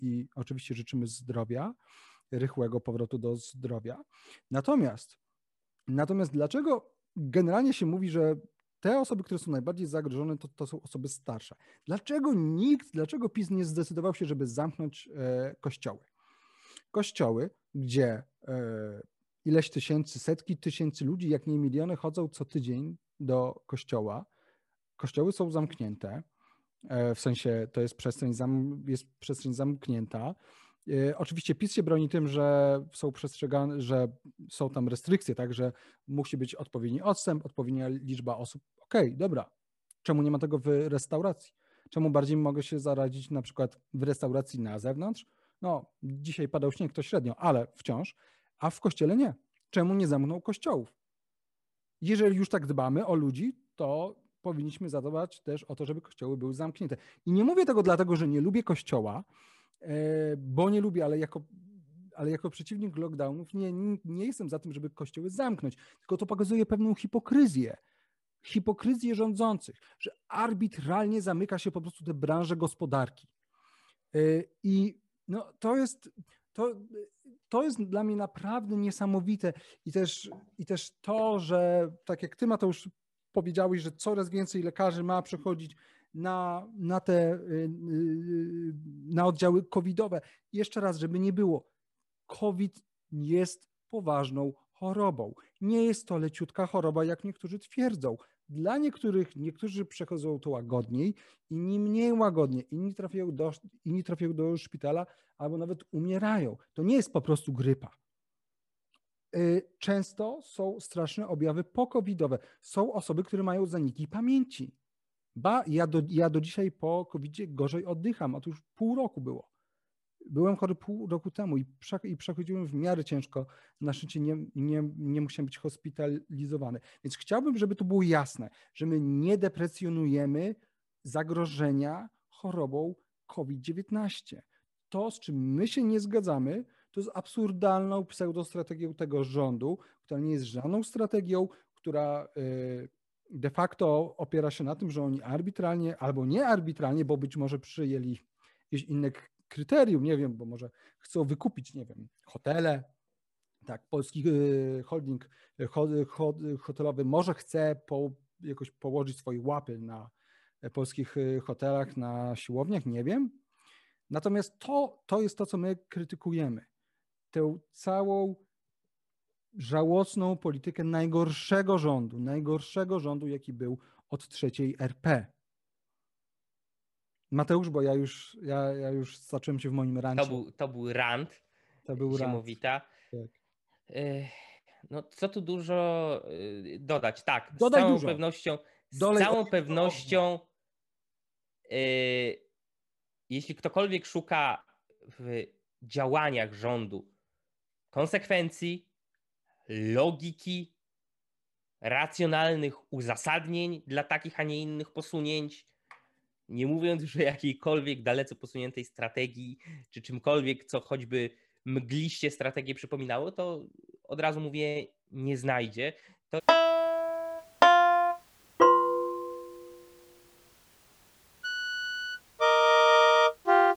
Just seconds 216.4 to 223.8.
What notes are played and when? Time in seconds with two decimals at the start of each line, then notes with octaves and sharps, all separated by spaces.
216.49 E4
217.62 F4
218.60 F4 B4 C6
221.44 F#6
222.41 A#4 D#5 D6
223.47 F4 G4